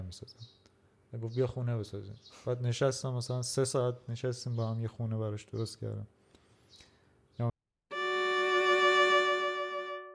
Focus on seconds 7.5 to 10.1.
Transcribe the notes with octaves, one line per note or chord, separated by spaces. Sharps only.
F#4 D5